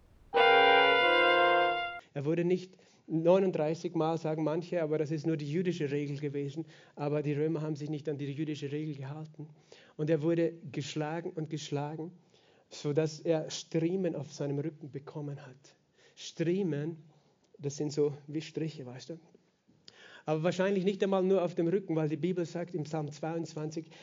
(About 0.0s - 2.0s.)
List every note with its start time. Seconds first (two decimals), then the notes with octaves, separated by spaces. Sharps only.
0.35 C#3 A#4 B4 F5 G5
1.03 D#3 F4 C5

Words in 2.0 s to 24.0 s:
Er wurde nicht 39 Mal, sagen manche, aber das ist nur die jüdische Regel gewesen. Aber die Römer haben sich nicht an die jüdische Regel gehalten. Und er wurde geschlagen und geschlagen, sodass er Striemen auf seinem Rücken bekommen hat. Striemen, das sind so wie Striche, weißt du? Aber wahrscheinlich nicht einmal nur auf dem Rücken, weil die Bibel sagt im Psalm 22,